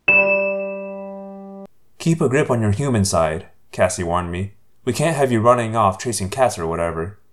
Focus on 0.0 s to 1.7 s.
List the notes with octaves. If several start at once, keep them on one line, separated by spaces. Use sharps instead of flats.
G3 E7